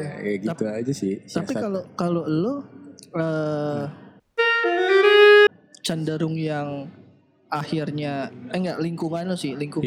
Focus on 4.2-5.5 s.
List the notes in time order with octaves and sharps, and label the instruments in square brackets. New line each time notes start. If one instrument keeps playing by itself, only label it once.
[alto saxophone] A#4
F4
F#4
G4
G#4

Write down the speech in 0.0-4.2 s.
Iya, kayak gitu aja sih. Tapi kalau kalau lu eh,